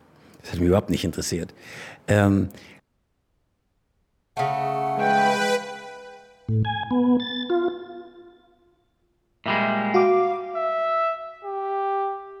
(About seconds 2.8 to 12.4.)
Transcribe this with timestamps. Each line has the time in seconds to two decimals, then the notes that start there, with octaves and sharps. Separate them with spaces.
4.37 C#3 A3 F#5
4.96 G#3 B4 G5
6.49 A2
6.65 G#5
6.91 B3
7.20 A6
7.50 F4
9.46 A#2 G3 G#3 E5
9.94 F#4 F5 D6
10.56 E5
11.44 G4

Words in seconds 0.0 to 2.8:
das hat mich überhaupt nicht interessiert. Ähm,